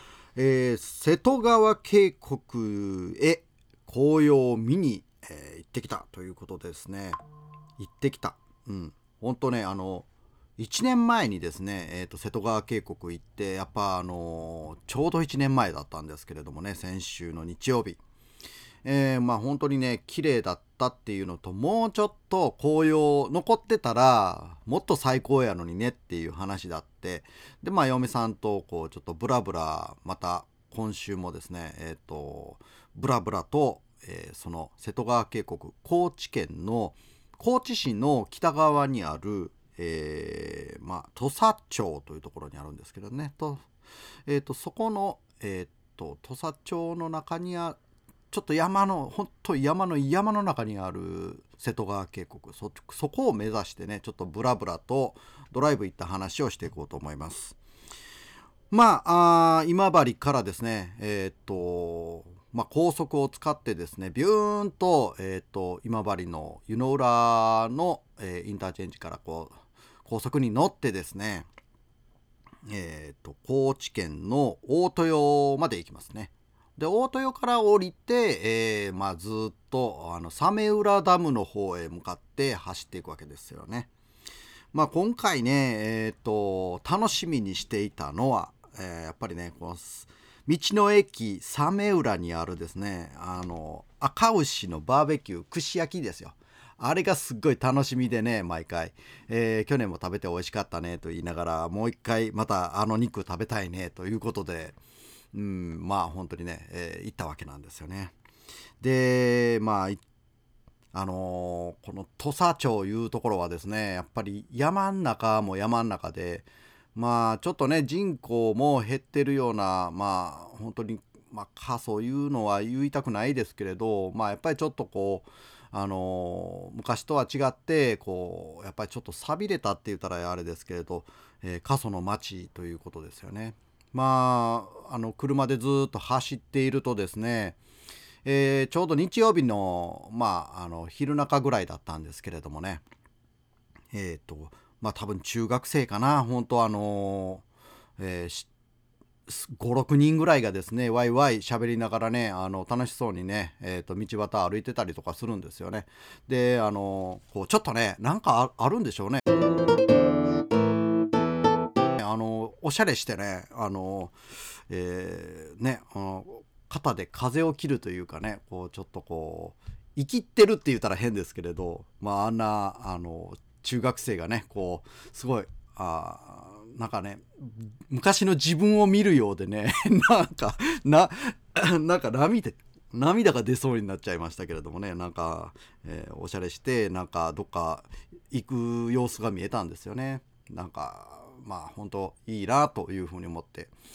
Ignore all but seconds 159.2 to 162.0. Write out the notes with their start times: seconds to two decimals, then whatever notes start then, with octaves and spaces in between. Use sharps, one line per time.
159.26 F2 E3 C5
159.41 D5
159.58 C5
159.68 A#4
159.78 C5
159.88 E2 D3 C5
160.51 A2 E3 A#4
161.13 E2 E3 A4
161.44 A4
161.76 C3 E3 G4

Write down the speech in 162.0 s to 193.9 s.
あの、おしゃれしてね、あの、えーね、あの、肩で風を切るというかね、こう、ちょっとこう、生きってるって言ったら変ですけれど、まあ、あんな、あの、中学生がね、こう、すごい、あーなんかね、昔の自分を見るようでね、なんか、な、なんか涙、涙が出そうになっちゃいましたけれどもね、なんか、えーおしゃれして、なんか、どっか行く様子が見えたんですよね。なんか、まあ、本当いいな、というふうに思って。